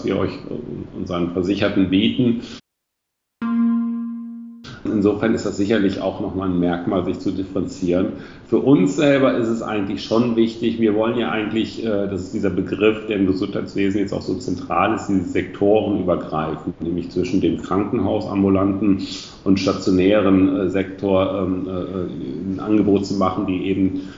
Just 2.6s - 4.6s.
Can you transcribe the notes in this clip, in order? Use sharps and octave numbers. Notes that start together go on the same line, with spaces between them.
A#3 C6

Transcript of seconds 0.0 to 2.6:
wir euch äh, unseren Versicherten bieten.